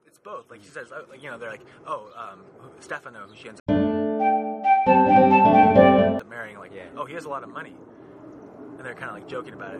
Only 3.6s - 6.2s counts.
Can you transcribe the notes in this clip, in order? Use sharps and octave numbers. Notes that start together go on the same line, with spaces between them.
A3 D4
G5
G5
G3 C4 A5
D4 G5
G3 C4
A5
A3 D4
G5
A3
G3 C4 D5
A3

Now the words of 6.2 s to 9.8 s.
up marrying like Yeah. oh he has a lot of money. And they're kind of like joking about it.